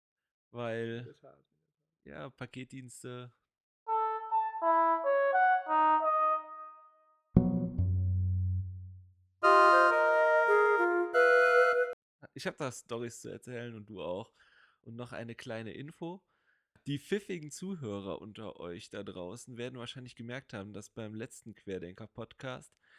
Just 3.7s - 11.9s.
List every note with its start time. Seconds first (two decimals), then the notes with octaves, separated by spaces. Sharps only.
3.88 A4
4.31 A5
4.62 E4
5.05 C#5
5.34 F#5
5.69 D#4
6.03 D#5
7.36 B2 F3 F#3 B3
7.78 F#2
9.43 F4 G4 D#5 F6
9.72 C5
9.90 A#4 D#5
10.47 G#4
10.78 F4
11.14 B4 E5 F5 F#6